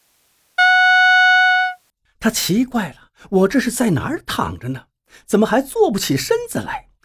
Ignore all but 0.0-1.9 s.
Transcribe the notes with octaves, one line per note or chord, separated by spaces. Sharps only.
F#5